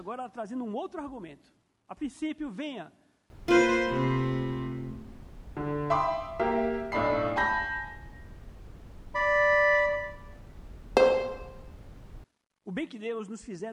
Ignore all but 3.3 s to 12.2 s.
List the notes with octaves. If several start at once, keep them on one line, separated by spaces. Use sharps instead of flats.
A#3 F4 B4 C5
C3 A3
D3
E5 G5 B5 C6 D6 D#6
A#3 G4 A#4 E5
B1 A2 D4 D5 B5 C7
G#5 A5 B5 G6 A#6
D5 B5
C5